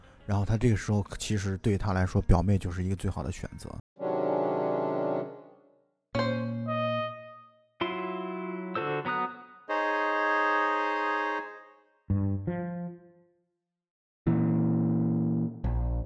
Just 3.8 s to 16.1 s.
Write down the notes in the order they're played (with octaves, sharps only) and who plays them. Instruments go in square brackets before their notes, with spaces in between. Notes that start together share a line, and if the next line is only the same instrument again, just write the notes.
[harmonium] C3 D#3 F#3 G#3 C#4 D4
[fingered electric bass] A#2 [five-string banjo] C#4 C5
[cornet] D#5
[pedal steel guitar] F#3 E4 F4 C6
D3 F#4 A4 C5 E6
F#3 B3 A#5 D#6 F#6
[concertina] D#4 G#4 C5 C#5 D#5
[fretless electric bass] G2
F3
[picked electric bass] A#2 E3
A#1